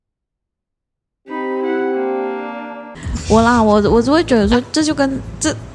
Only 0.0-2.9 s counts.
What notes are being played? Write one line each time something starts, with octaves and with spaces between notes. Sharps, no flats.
C4 D#4 G4 B5
E4 F#5
A#3 D4